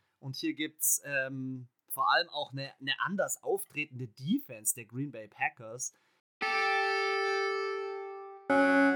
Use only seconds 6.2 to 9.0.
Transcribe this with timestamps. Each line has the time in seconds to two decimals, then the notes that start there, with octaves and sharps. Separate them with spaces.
6.42 G4 A4
8.50 F#3 C#4